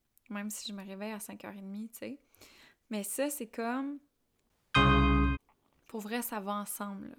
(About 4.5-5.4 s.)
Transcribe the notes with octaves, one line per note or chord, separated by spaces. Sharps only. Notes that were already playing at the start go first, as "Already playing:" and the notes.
C2 C#3 C6 D#6 G6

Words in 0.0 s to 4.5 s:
même si je me réveille à 5h30, tu sais. Mais ça, c'est comme,